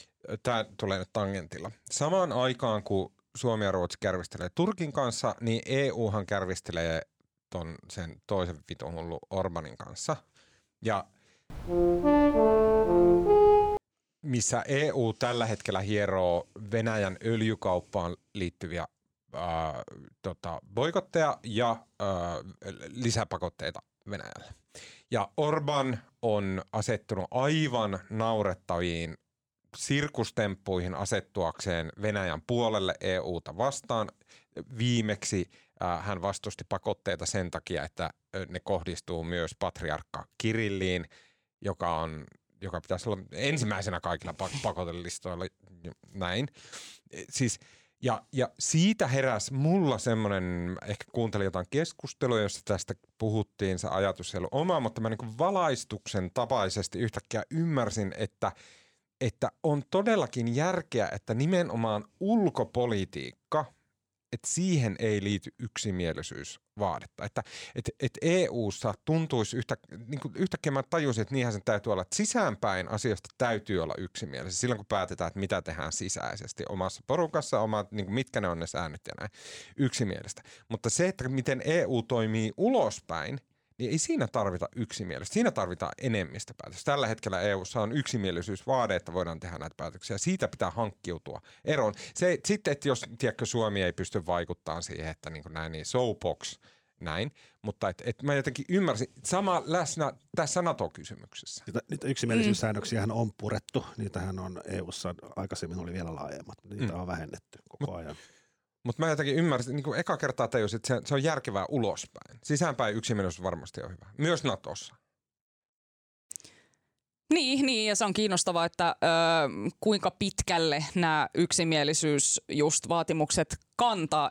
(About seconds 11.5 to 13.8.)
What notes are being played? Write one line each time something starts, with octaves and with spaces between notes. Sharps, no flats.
F3
D4
A3
F3
G#4